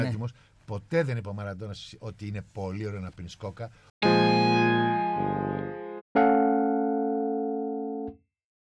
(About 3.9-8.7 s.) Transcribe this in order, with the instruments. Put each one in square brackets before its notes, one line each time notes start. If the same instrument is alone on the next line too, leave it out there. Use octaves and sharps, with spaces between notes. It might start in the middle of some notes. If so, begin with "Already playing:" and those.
[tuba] A#2 [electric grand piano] F3 G#3 [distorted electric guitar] G#5
[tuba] G1
[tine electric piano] A3 C#4 A4 F5 F#5